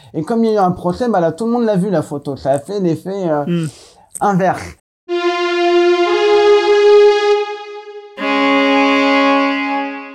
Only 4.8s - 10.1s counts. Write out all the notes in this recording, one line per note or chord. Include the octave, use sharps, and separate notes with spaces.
F4
G#4
G#3 C#4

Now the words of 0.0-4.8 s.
Et comme il y a eu un procès, bah là, tout le monde l'a vu, la photo. Ça a fait l'effet euh, hmm. inverse.